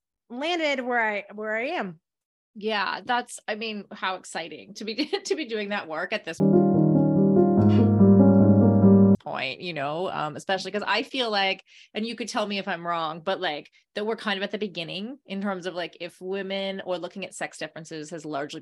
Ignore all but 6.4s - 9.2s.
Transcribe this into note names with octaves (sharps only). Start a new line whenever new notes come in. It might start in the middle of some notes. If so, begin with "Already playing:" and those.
Already playing: D#3 G3 C#4
F4
D#3
C#4
G3
F4
G#2
A#3
G3
C#4
G#2
A#3
G3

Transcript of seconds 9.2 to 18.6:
point you know um especially because i feel like and you could tell me if i'm wrong but like that we're kind of at the beginning in terms of like if women or looking at sex differences has largely